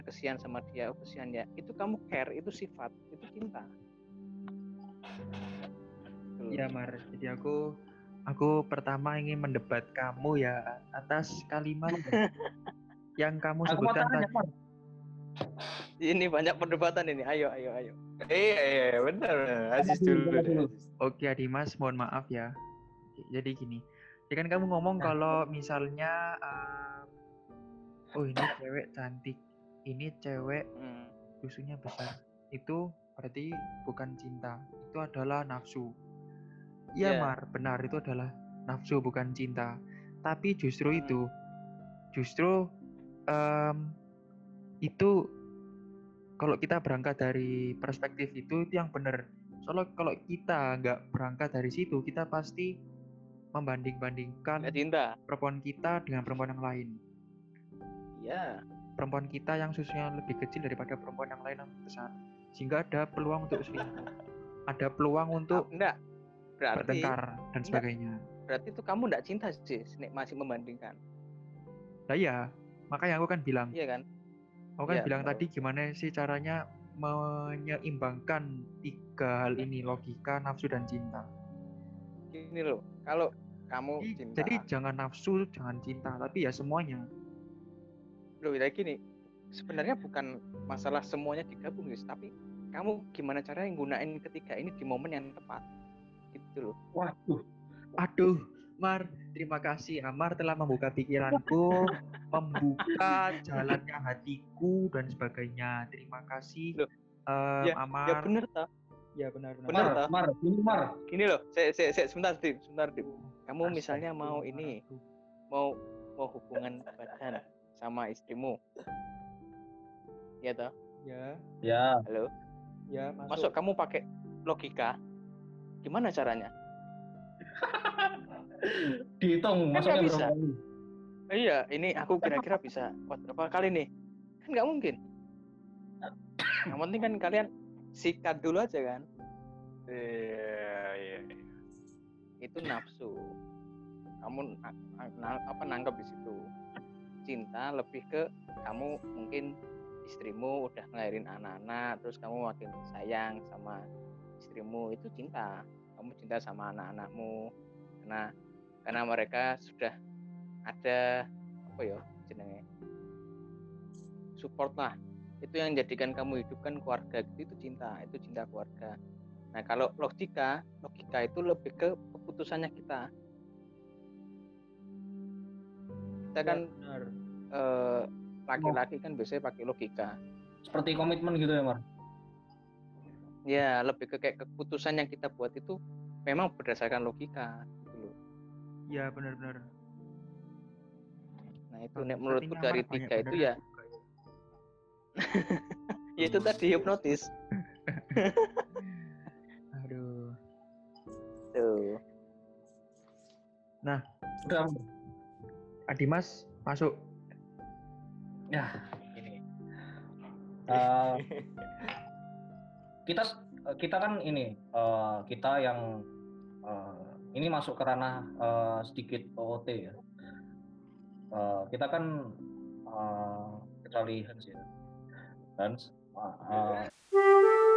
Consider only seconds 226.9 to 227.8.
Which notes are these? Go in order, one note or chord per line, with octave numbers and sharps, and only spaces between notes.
G4
A4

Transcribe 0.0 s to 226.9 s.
kesian sama dia, oh kesian ya. Itu kamu care, itu sifat, itu cinta. Tuh. Ya Mar. Jadi aku aku pertama ingin mendebat kamu ya atas kalimat yang kamu sebutkan tadi. Ini banyak perdebatan ini. Ayo, ayo, ayo. Iya, iya, benar, benar. Aziz dulu. Oke Adimas, mohon maaf ya. Jadi gini, ya kan kamu ngomong Nah. kalau misalnya, eh, oh ini cewek cantik, ini cewek Hmm. susunya besar, itu berarti bukan cinta, itu adalah nafsu. Iya Iya. Mar, benar itu adalah nafsu bukan cinta. Tapi justru Hmm. itu, justru em, itu kalau kita berangkat dari perspektif itu itu yang benar. Soalnya kalau kita nggak berangkat dari situ, kita pasti membanding-bandingkan cinta. perempuan kita dengan perempuan yang lain. Iya. Perempuan kita yang susunya lebih kecil daripada perempuan yang lain yang besar. Sehingga ada peluang untuk selingkuh. Ada peluang untuk Enggak. Berarti bertengkar dan enggak. sebagainya. berarti itu kamu enggak cinta sih, nek masih membandingkan. Nah ya, makanya aku kan bilang, Iya kan? aku kan Iya, bilang betul. tadi gimana sih caranya menyeimbangkan tiga hal ini, logika, nafsu, dan cinta. Gini loh, kalau kamu Jadi, cinta, jadi jangan nafsu, jangan cinta, tapi ya semuanya. loh ya gini, sebenarnya bukan masalah semuanya digabung guys, tapi kamu gimana caranya nggunain ketiga ini di momen yang tepat. Gitu loh. Waduh. Aduh, Mar, terima kasih Amar telah membuka pikiranku, membuka jalannya hatiku dan sebagainya. Terima kasih Loh, em, ya- Amar. Ya bener toh. Ya benar benar. Benar, Mar, ini Mar. Gini loh, saya, saya, saya sebentar Dim, sebentar Dim. Kamu misalnya mau ini, mau mau hubungan badan sama istrimu. Iya toh? Ya, Ya. Halo. ya Masuk kamu pakai logika. Gimana caranya? Dihitung Kan masuknya nggak bisa. berapa kali? Iya, ini aku kira-kira bisa kuat berapa kali nih? Kan nggak mungkin. Yang penting kan kalian sikat dulu aja kan. Iya, iya. Itu nafsu. Kamu apa nangkep di situ. Cinta lebih ke kamu mungkin istrimu udah ngelahirin anak-anak, terus kamu makin sayang sama istrimu itu cinta. Kamu cinta sama anak-anakmu. Karena karena mereka sudah ada apa ya jenenge? Support lah. Itu yang jadikan kamu hidupkan keluarga gitu, itu cinta. Itu cinta keluarga. Nah kalau logika logika itu lebih ke keputusannya kita. Kita kan eh, laki-laki kan biasanya pakai logika. Seperti komitmen gitu ya, Mar. Ya, lebih ke kayak keputusan yang kita buat itu memang berdasarkan logika gitu loh. Iya benar-benar. Nah, itu nek menurutku dari tiga itu ya ya itu tadi hipnotis. Aduh. Tuh. Udah, Adimas masuk. ya ini. Eh, kita kita kan ini eh, kita yang eh, ini masuk ke ranah eh, sedikit OOT ya. Eh, kita kan eh, kecuali Hans ya. Hans eh,